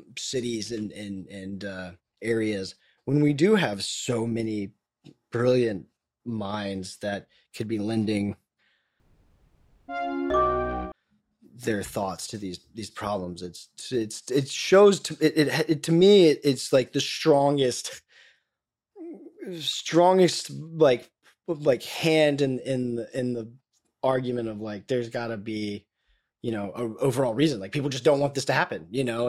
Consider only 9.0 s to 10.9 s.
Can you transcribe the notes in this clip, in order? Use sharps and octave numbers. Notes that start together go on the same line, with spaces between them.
C#4 F4 F5
B1 F#4 D#5 G5 D6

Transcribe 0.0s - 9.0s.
cities and and and uh, areas when we do have so many brilliant minds that could be lending